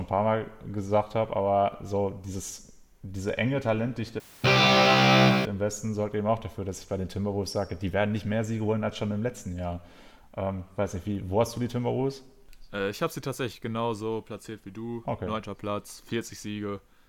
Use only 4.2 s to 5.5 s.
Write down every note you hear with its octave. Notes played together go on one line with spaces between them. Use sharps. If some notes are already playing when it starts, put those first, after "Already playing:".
C2 G4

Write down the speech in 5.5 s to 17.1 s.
im Westen sorgt eben auch dafür, dass ich bei den Timberwolves sage, die werden nicht mehr Siege holen als schon im letzten Jahr. Ähm, weiß nicht, wie, wo hast du die Timberwolves? Äh, ich habe sie tatsächlich genauso platziert wie du. Okay. Neunter Platz, 40 Siege